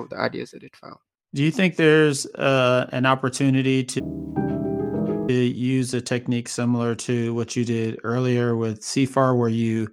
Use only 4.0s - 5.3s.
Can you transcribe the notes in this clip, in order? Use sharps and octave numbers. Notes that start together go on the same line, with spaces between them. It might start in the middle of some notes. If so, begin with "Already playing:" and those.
Already playing: D#2 C#3 E3 G3 D#5
E1 D#2 C#3 G3 G5
E5
G4
G#4
G#1 G#2 E3 A#4
G#4